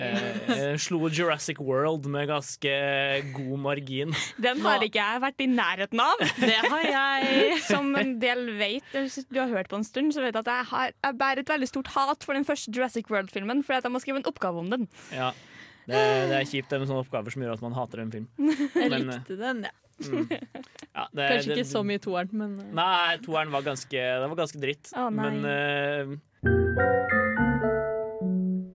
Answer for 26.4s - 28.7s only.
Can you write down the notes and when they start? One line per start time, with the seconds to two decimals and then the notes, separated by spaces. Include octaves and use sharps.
26.43 F2 A#2 A#3 G4 G6
26.76 F#2 B4 C5 F#5 F6 A#6
27.09 A3 C5 D#6 A6 A#6 C7
27.36 C2 C#3 A#3 B3 A5 F#6
27.61 A4 E5
28.21 F#3